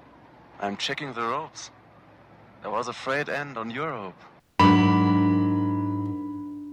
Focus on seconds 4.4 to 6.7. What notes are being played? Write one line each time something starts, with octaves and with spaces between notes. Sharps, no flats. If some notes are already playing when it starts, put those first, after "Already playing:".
G#2 F#3 D4 A#4 B5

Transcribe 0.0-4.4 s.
I'm checking the ropes. There was a frayed end on your rope,